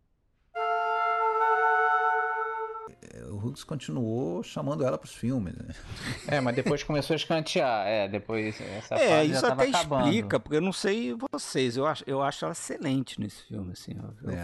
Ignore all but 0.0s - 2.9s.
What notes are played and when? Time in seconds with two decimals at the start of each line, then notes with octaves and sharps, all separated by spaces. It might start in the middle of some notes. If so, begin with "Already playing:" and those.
0.56 A4 F5
1.41 F#5